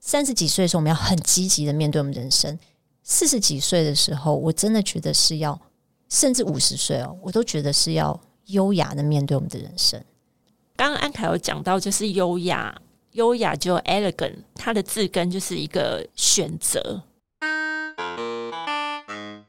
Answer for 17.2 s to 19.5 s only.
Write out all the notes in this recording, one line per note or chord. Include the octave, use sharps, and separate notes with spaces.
D#4
F2
A#2
E3
D4
G#2